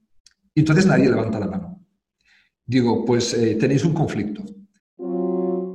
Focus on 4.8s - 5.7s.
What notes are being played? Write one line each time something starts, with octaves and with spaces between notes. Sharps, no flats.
F#3 C4 F4